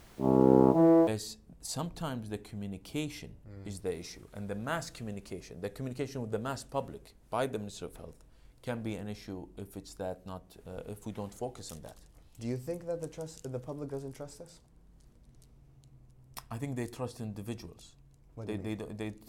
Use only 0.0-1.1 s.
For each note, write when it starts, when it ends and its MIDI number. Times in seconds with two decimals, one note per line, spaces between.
0.19 0.72 36
0.72 1.01 52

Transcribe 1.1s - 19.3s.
But sometimes the communication Mm. is the issue, and the mass communication, the communication with the mass public by the Minister of Health, can be an issue if it's that not uh, if we don't focus on that. Do you think that the trust the public doesn't trust us? I think they trust individuals. What do They, they, they